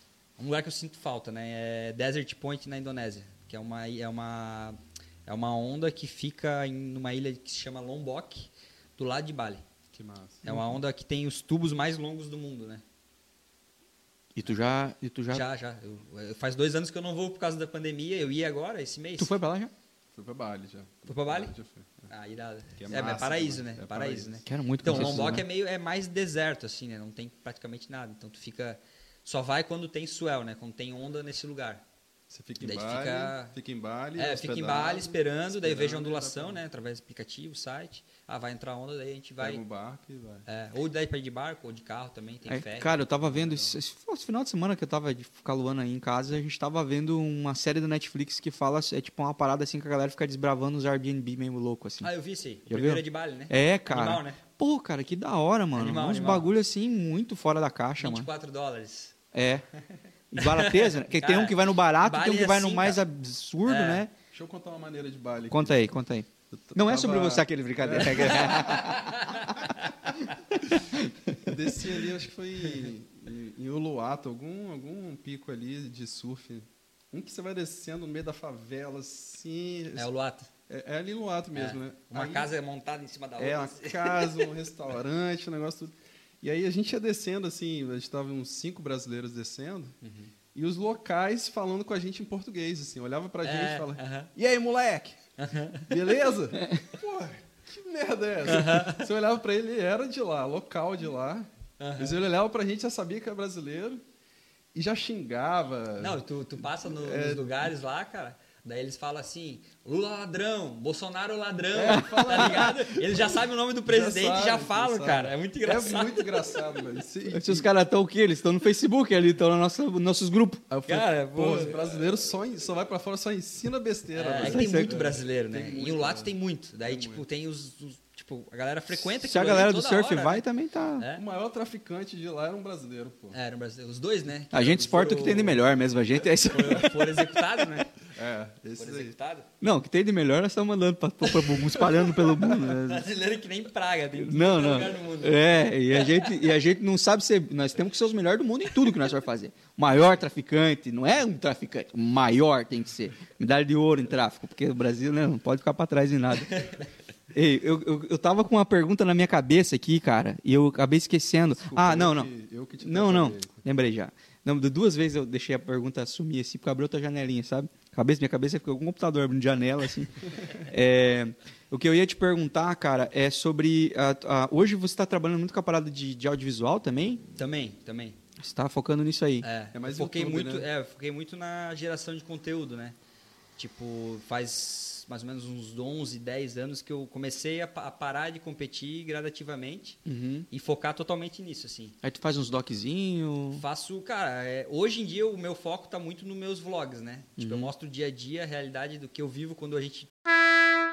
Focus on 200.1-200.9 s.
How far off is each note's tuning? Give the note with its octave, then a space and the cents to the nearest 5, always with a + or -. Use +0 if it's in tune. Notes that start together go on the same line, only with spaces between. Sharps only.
E4 +10